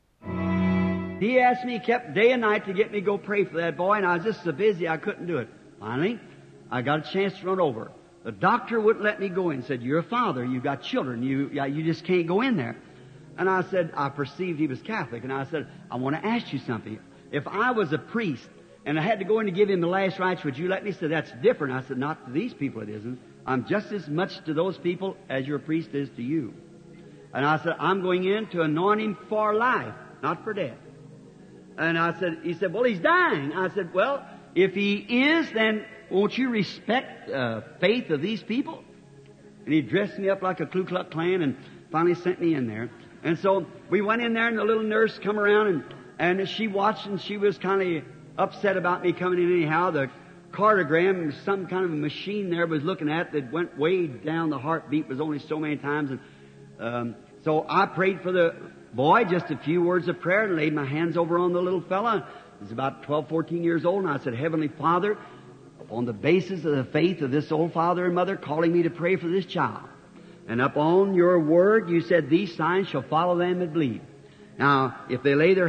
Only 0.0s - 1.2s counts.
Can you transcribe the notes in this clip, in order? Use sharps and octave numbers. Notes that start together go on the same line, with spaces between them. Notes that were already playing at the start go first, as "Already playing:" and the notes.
F#2 B2 E4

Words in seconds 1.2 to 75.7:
he asked me, he kept day and night to get me to go pray for that boy, and I was just so busy I couldn't do it. Finally, I got a chance to run over. The doctor wouldn't let me go in. Said, "You're a father. You've got children. You, yeah, you just can't go in there." And I said, I perceived he was Catholic, and I said, "I want to ask you something. If I was a priest and I had to go in to give him the last rites, would you let me?" Said, "That's different." I said, "Not to these people, it isn't. I'm just as much to those people as your priest is to you." And I said, "I'm going in to anoint him for life, not for death." And I said, he said, well, he's dying. I said, well, if he is, then won't you respect uh, faith of these people? And he dressed me up like a Ku Klux Klan and finally sent me in there. And so we went in there and the little nurse come around and, and she watched and she was kind of upset about me coming in anyhow. The cardiogram, some kind of a machine there was looking at that went way down. The heartbeat was only so many times. And um, so I prayed for the boy, just a few words of prayer and laid my hands over on the little fella. He's about 12, 14 years old and I said, Heavenly Father, on the basis of the faith of this old father and mother calling me to pray for this child. And upon your word, you said, these signs shall follow them that believe. Now, if they lay their